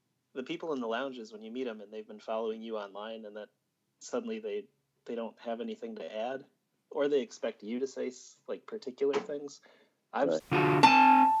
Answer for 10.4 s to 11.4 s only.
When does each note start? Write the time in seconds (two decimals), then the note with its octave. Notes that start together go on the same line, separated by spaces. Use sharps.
10.52 D3 F4 F#4
10.83 C4 G#5 A5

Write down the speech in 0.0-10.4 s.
the people in the lounges when you meet them and they've been following you online, and that suddenly they they don't have anything to add, or they expect you to say like particular things. I've Right.